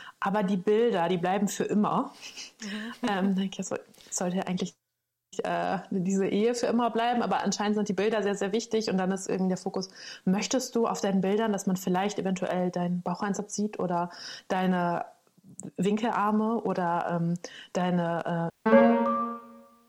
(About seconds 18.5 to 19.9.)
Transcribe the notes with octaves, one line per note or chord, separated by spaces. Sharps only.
A3
A#3 C#5
D6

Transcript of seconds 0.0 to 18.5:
aber die Bilder, die bleiben für immer. Mhm. ähm, denke ich, das sollte eigentlich äh, diese Ehe für immer bleiben, aber anscheinend sind die Bilder sehr, sehr wichtig und dann ist irgendwie der Fokus, möchtest du auf deinen Bildern, dass man vielleicht eventuell deinen Baucheinsatz sieht oder deine Winkelarme oder ähm, deine,